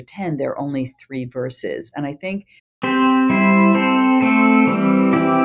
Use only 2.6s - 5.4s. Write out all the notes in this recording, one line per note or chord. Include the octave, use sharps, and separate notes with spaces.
C4 G4 C5
G3 E4 C5
C4 A4 C5
A3 C4 A4 C5
E3 G3 C4
E3 C4 E4 G4